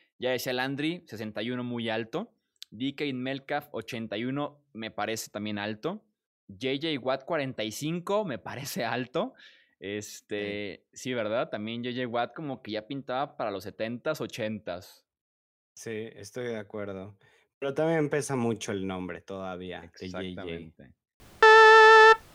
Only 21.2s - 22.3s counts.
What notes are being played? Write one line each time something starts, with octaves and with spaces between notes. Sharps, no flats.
A4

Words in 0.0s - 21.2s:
Ya decía Landry, 61 muy alto. DK Melcalf, 81, me parece también alto. JJ Watt, 45, me parece alto. Este, sí, ¿verdad? También JJ Watt como que ya pintaba para los 70s, 80s. Sí, estoy de acuerdo. Pero también pesa mucho el nombre todavía Exactamente.